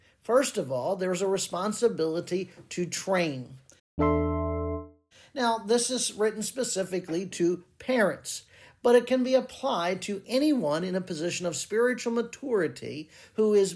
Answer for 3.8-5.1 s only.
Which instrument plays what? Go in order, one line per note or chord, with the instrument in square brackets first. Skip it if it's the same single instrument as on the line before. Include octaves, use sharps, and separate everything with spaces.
[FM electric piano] E2 D4 A4 E5 C6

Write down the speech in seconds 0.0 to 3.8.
First of all, there's a responsibility to train.